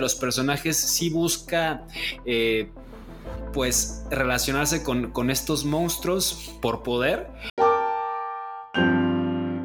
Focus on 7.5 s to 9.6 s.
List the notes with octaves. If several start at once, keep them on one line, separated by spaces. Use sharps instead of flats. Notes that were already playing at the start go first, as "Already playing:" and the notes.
A#4 G5 A5 D6
G2 F3 C4 G6 F7